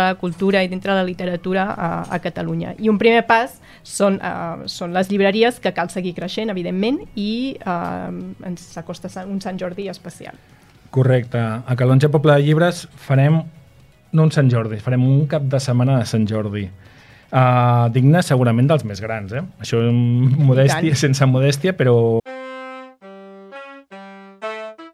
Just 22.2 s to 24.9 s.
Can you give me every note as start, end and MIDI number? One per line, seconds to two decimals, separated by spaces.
22.26 22.89 60
23.02 23.46 55
23.52 23.78 61
23.91 24.33 55
24.42 24.69 57
24.79 24.87 64